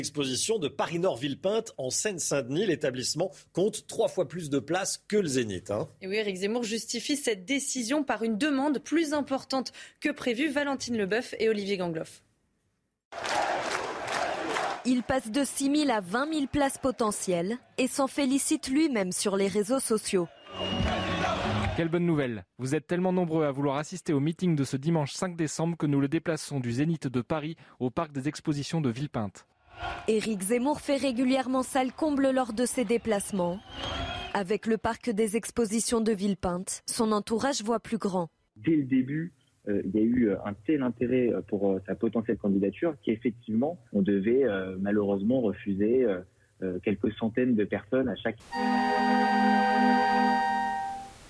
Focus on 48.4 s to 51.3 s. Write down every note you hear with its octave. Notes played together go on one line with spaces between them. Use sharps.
G#3 B3 G5 A#5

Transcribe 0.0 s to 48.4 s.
Expositions de Paris-Nord-Villepinte en Seine-Saint-Denis. L'établissement compte trois fois plus de places que le Zénith. Hein. Et oui, Éric Zemmour justifie cette décision par une demande plus importante que prévue. Valentine Leboeuf et Olivier Gangloff. Il passe de 6 000 à 20 000 places potentielles et s'en félicite lui-même sur les réseaux sociaux. Quelle bonne nouvelle Vous êtes tellement nombreux à vouloir assister au meeting de ce dimanche 5 décembre que nous le déplaçons du Zénith de Paris au Parc des Expositions de Villepinte. Éric Zemmour fait régulièrement salle comble lors de ses déplacements. Avec le parc des expositions de Villepinte, son entourage voit plus grand. Dès le début, il y a eu un tel intérêt pour euh, sa potentielle candidature qu'effectivement, on devait euh, malheureusement refuser quelques centaines de personnes à chaque